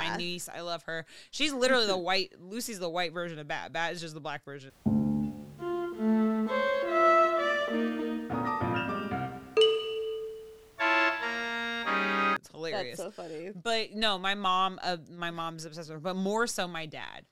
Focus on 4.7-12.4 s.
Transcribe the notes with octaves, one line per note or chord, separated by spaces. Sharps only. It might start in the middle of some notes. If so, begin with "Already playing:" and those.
D2
F4
A3
C5 C#5
F4 E5
D5
A#3 D#4
D2 A#2 B3 C#4 A#5 D#6
A5 D6 D#6 A#6
G#1 F2 A#2 F3
F6 G6 E7 F7
G3 G#3 D6
C2
A4 F#7
E4 F4 C#5 A5
A#3 A#5
G3 C#4 D#4 G#4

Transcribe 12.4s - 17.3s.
It's hilarious. That's so funny. But no, my mom. Uh, my mom's obsessed with her, but more so my dad.